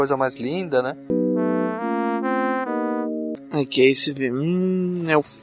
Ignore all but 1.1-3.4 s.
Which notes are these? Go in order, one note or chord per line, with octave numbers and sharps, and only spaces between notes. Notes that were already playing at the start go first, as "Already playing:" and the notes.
Already playing: F#3 B3 D#4 G4 B4
A3
A3 A#3 C#4 F4
C4
A#3 B3 D#4 G4 A#4 D#5